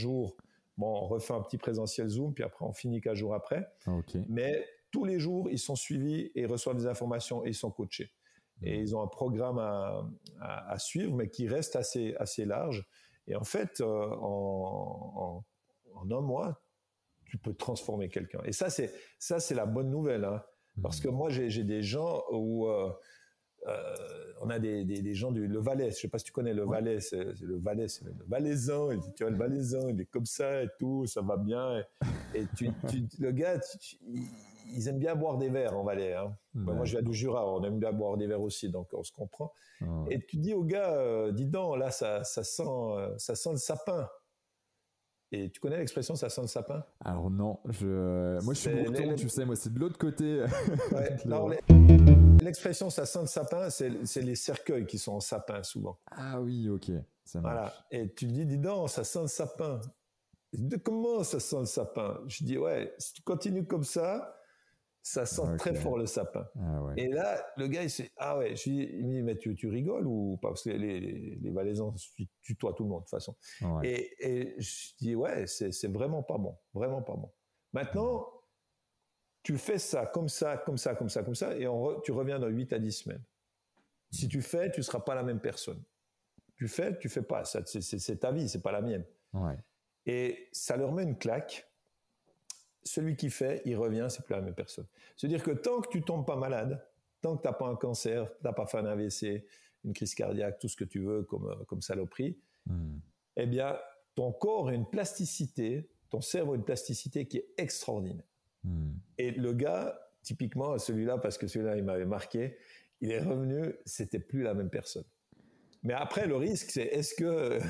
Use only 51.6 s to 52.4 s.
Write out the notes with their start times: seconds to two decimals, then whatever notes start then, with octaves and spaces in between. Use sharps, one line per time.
51.70 E2 E3
51.89 E3
51.98 E2
52.07 D3